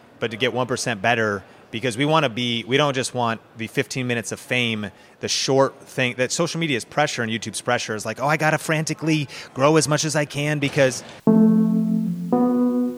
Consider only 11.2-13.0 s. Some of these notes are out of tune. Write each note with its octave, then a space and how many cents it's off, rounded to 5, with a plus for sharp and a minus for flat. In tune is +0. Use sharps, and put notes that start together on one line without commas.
F3 +0 A3 +0 C4 +0
B3 +0 F#4 -30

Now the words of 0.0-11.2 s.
but to get one percent better because we want to be we don't just want the 15 minutes of fame the short thing that social media is pressure and youtube's pressure. Is like oh i gotta frantically grow as much as i can because